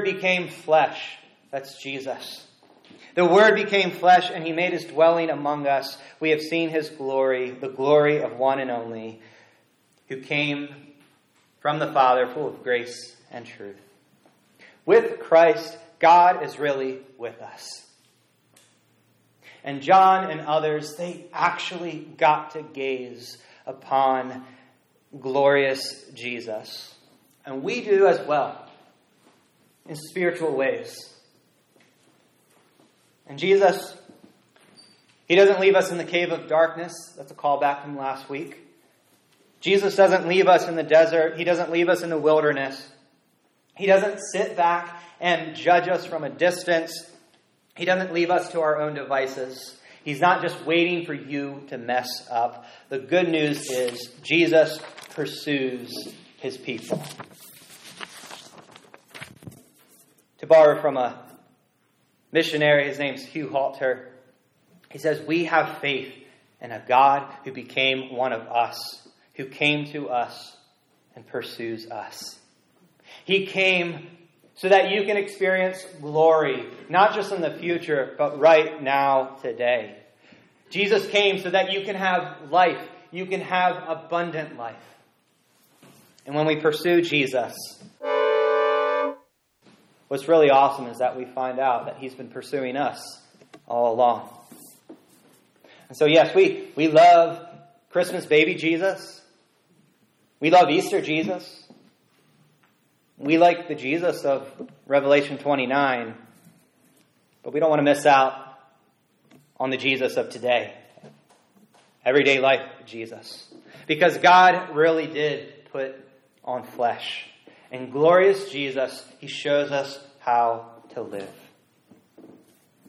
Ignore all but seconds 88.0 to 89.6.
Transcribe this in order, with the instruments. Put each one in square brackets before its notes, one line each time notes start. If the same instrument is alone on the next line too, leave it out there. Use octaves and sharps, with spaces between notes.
[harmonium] C#4 A4 B4 C5 D5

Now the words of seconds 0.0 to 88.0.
became flesh. That's Jesus. The word became flesh and he made his dwelling among us. We have seen his glory, the glory of one and only, who came from the Father, full of grace and truth. With Christ, God is really with us. And John and others, they actually got to gaze upon glorious Jesus. And we do as well in spiritual ways. And Jesus, He doesn't leave us in the cave of darkness. That's a callback from last week. Jesus doesn't leave us in the desert. He doesn't leave us in the wilderness. He doesn't sit back and judge us from a distance. He doesn't leave us to our own devices. He's not just waiting for you to mess up. The good news is Jesus pursues his people. To borrow from a missionary, his name's Hugh Halter, he says, We have faith in a God who became one of us, who came to us and pursues us. He came so that you can experience glory, not just in the future, but right now, today. Jesus came so that you can have life, you can have abundant life. And when we pursue Jesus,